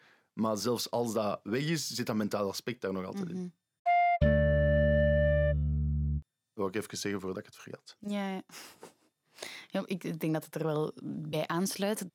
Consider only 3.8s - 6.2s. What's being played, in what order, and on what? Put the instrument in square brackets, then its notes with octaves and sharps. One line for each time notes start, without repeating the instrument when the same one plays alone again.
[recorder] F5
[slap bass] D2 A3 [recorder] D5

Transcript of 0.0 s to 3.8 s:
maar zelfs als dat weg is, zit dat mentale aspect daar nog altijd in. Dat